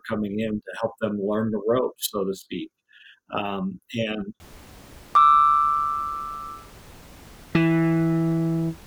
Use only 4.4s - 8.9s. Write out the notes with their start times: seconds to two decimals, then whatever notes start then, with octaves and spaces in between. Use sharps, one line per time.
5.15 D6 E6
7.55 E3